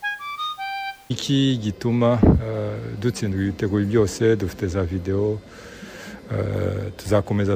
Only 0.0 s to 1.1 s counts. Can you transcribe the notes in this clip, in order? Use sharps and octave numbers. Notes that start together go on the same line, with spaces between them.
G#5
D6
D#6
G5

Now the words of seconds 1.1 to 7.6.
iki gituma eh, dutsindwa ibitego byose dufite za videwo Eh, tuzakomeza